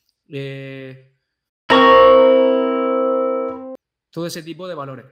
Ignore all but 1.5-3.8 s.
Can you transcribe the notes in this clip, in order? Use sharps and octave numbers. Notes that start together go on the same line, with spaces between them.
C4 E4 A#4 C5 A#5 C#6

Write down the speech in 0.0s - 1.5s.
Eh,